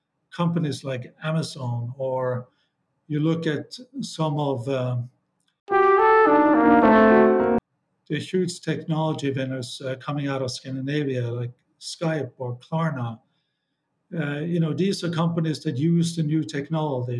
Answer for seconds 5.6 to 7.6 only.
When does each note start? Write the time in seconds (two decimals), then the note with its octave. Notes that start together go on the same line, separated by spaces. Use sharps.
5.71 F#4 G4
5.99 A4
6.27 D4 D#4
6.45 D#4
6.54 A#3
6.64 D4
6.82 A3 C4
7.11 F#4
7.40 A#3